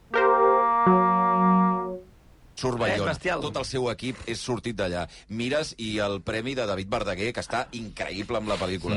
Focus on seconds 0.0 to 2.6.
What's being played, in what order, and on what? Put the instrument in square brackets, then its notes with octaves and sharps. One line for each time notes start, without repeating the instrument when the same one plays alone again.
[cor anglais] A#3 [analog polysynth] G4 A#4 C5
[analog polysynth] F#3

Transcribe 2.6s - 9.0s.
Bayona, bestial. tot el seu equip és sortit d'allà. Mires i el premi de David Verdaguer, que està increïble amb la pel·lícula.